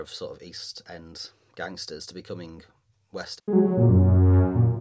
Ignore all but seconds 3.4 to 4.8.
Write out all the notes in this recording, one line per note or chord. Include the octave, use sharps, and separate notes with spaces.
G#3
F#3
F#3
A#2
F#2
A#2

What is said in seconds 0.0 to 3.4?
of sort of East End gangsters to becoming West